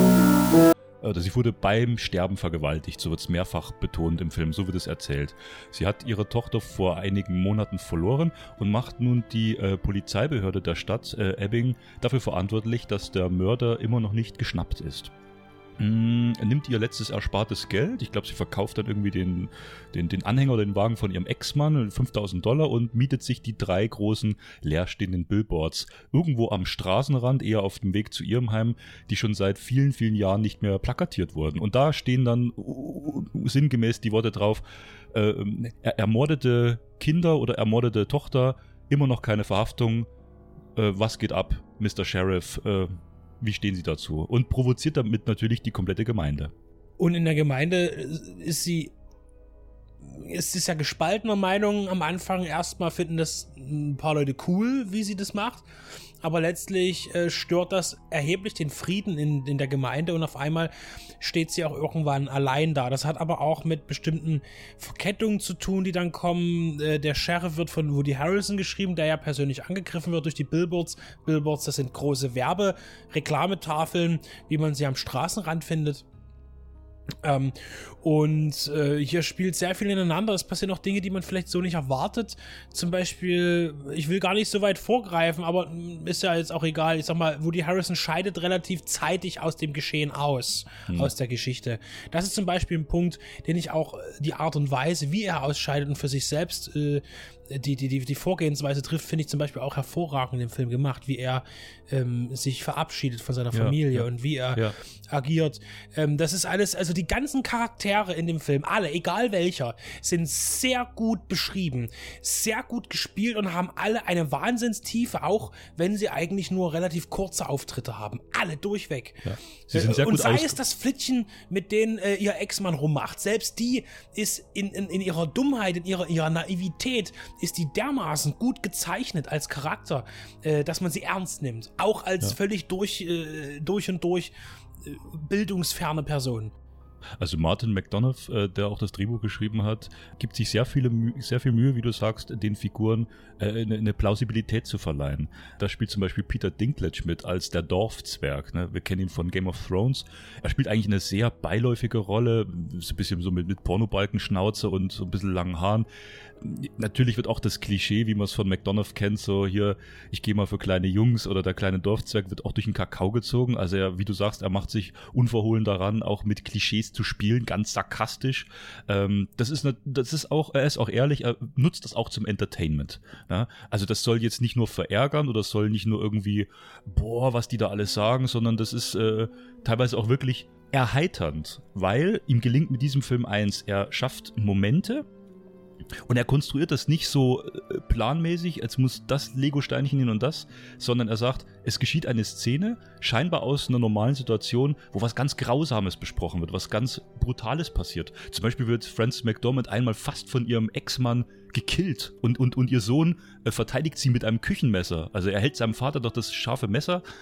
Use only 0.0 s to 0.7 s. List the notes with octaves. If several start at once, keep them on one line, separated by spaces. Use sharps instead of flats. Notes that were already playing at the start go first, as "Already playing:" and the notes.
Already playing: B1 B2 F#3
E4
D4
E3 E4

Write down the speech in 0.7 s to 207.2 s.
oder sie wurde beim Sterben vergewaltigt, so wird es mehrfach betont im Film, so wird es erzählt. Sie hat ihre Tochter vor einigen Monaten verloren und macht nun die äh, Polizeibehörde der Stadt äh, Ebbing dafür verantwortlich, dass der Mörder immer noch nicht geschnappt ist nimmt ihr letztes erspartes Geld. Ich glaube, sie verkauft dann irgendwie den, den, den Anhänger oder den Wagen von ihrem Ex-Mann, 5000 Dollar, und mietet sich die drei großen leerstehenden Billboards irgendwo am Straßenrand, eher auf dem Weg zu ihrem Heim, die schon seit vielen, vielen Jahren nicht mehr plakatiert wurden. Und da stehen dann sinngemäß die Worte drauf, äh, ermordete Kinder oder ermordete Tochter, immer noch keine Verhaftung. Äh, was geht ab, Mr. Sheriff? Äh, wie stehen Sie dazu? Und provoziert damit natürlich die komplette Gemeinde. Und in der Gemeinde ist sie ist es ja gespaltener Meinung am Anfang. Erstmal finden das ein paar Leute cool, wie sie das macht aber letztlich äh, stört das erheblich den Frieden in, in der Gemeinde und auf einmal steht sie auch irgendwann allein da. Das hat aber auch mit bestimmten Verkettungen zu tun, die dann kommen. Äh, der Sheriff wird von Woody Harrison geschrieben, der ja persönlich angegriffen wird durch die Billboards. Billboards, das sind große Werbe-Reklametafeln, wie man sie am Straßenrand findet. Ähm, und äh, hier spielt sehr viel ineinander. Es passieren auch Dinge, die man vielleicht so nicht erwartet. Zum Beispiel, ich will gar nicht so weit vorgreifen, aber ist ja jetzt auch egal. Ich sag mal, Woody Harrison scheidet relativ zeitig aus dem Geschehen aus, mhm. aus der Geschichte. Das ist zum Beispiel ein Punkt, den ich auch äh, die Art und Weise, wie er ausscheidet und für sich selbst äh, die, die, die, die Vorgehensweise trifft, finde ich zum Beispiel auch hervorragend im Film gemacht, wie er ähm, sich verabschiedet von seiner Familie ja, und wie er ja. agiert. Ähm, das ist alles, also die ganzen Charaktere in dem Film, alle, egal welcher, sind sehr gut beschrieben, sehr gut gespielt und haben alle eine Wahnsinnstiefe, auch wenn sie eigentlich nur relativ kurze Auftritte haben. Alle durchweg. Sie sind sehr und gut sei es das Flittchen, mit denen äh, ihr Ex-Mann rummacht, selbst die ist in, in, in ihrer Dummheit, in ihrer, ihrer Naivität, ist die dermaßen gut gezeichnet als Charakter, äh, dass man sie ernst nimmt. Auch als ja. völlig durch, äh, durch und durch äh, bildungsferne Person. Also Martin McDonough, äh, der auch das Drehbuch geschrieben hat, gibt sich sehr, viele, sehr viel Mühe, wie du sagst, den Figuren äh, eine, Plausibilität zu verleihen. Da spielt zum Beispiel Peter Dinklage mit als der Dorfzwerg. Ne? Wir kennen ihn von Game of Thrones. Er spielt eigentlich eine sehr beiläufige Rolle, so ein bisschen so mit, mit Pornobalkenschnauze und so ein bisschen langen Haaren. Natürlich wird auch das Klischee, wie man es von McDonough kennt, so hier, ich gehe mal für kleine Jungs oder der kleine Dorfzwerg wird auch durch den Kakao gezogen. Also er, wie du sagst, er macht sich unverhohlen daran, auch mit Klischees zu spielen, ganz sarkastisch. Ähm, das ist, eine, das ist auch, er ist auch ehrlich, er nutzt das auch zum Entertainment. Ja? Also das soll jetzt nicht nur verärgern oder soll nicht nur irgendwie, boah, was die da alles sagen, sondern das ist äh, teilweise auch wirklich erheiternd, weil ihm gelingt mit diesem Film eins, er schafft Momente, Und er konstruiert das nicht so äh, planmäßig, als muss das Lego-Steinchen hin und das, sondern er sagt, es geschieht eine Szene, scheinbar aus einer normalen Situation, wo was ganz Grausames besprochen wird, was ganz Brutales passiert. Zum Beispiel wird Frances McDormand einmal fast von ihrem Ex-Mann gekillt und, und, und ihr Sohn äh, verteidigt sie mit einem Küchenmesser. Also er hält seinem Vater doch das scharfe Messer